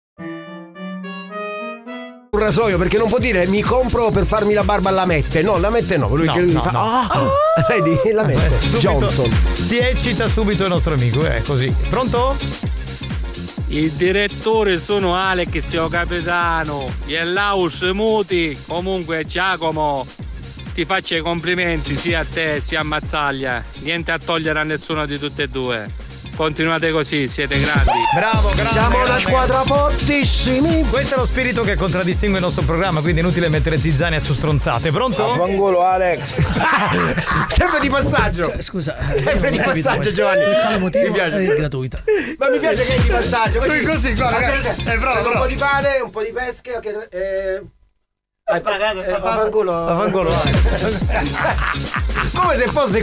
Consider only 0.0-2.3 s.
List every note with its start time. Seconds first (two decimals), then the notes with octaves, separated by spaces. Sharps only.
0.18 E3 D5
0.47 F3
0.75 F#3 D5
1.03 G3 C#5
1.31 G#3 D#5
1.59 A#3
1.87 B3 E5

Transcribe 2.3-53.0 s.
un rasoio perché non può dire mi compro per farmi la barba alla mette. No, la mette no. Lui No, che lui no, fa. no. "Ah". Vedi, la mette. Subito Johnson. Si eccita subito il nostro amico, è così. Pronto? Il direttore sono Alex, io capitano. E Laus Muti. Comunque Giacomo. Ti faccio i complimenti sia a te sia a Mazzaglia. Niente a togliere a nessuno di tutte e due. Continuate così, siete grandi. Bravo, grande. Siamo una squadra fortissimi. Questo è lo spirito che contraddistingue il nostro programma, quindi è inutile mettere zizzania su stronzate. Pronto? Vangolo Alex. Sempre di passaggio. Cioè, scusa, Sempre di passaggio, Giovanni. Per quale motivo Mi piace. è gratuita? Ma mi piace che è di passaggio. Lui così, guarda, Guarda, eh, bravo, Un po' di pane, un po' di pesche. ok, eh, Hai pagato? Eh, vaffanculo. Vaffanculo, Come se fosse